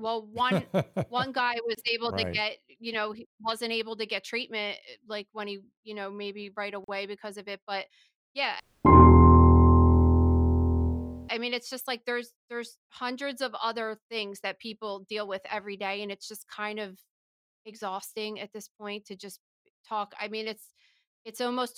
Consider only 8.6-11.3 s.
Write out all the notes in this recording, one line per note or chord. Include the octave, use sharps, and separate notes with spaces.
E1 C6